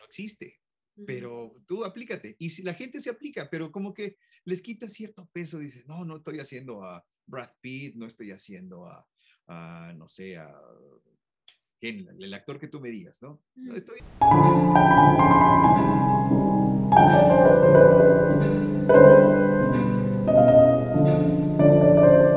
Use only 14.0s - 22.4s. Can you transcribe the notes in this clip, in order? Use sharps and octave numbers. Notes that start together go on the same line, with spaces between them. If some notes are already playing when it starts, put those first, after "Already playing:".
G#5
D3 F3 B5
G5
B5
D3 F3 G#5
C6
C6
B5
C3 D#3 G3 G#5
C3 D#3 G3
G#5
D3 F3 G5
D5
C5
B4
D3 F3 C5
B4
B4
D3 G3
B4
D3 G3 C5
B2 G3
B2 G3 D#5
F5
D#5
D3 F3
D3 F3 D5
D5
D5
C5